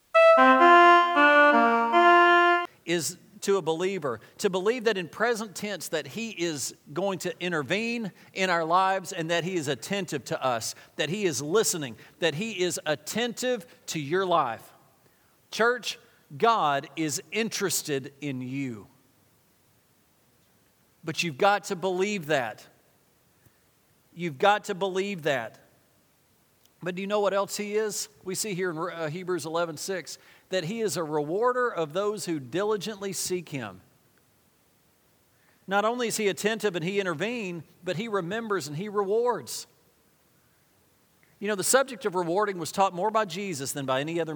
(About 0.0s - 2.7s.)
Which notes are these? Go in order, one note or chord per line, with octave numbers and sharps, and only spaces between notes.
E5
C4
F4
D4
A#3
F4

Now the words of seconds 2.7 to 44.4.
is to a believer to believe that in present tense that he is going to intervene in our lives and that he is attentive to us that he is listening that he is attentive to your life church God is interested in you. But you've got to believe that. You've got to believe that. But do you know what else he is? We see here in uh, Hebrews 11 6 that he is a rewarder of those who diligently seek him. Not only is he attentive and he intervenes, but he remembers and he rewards. You know, the subject of rewarding was taught more by Jesus than by any other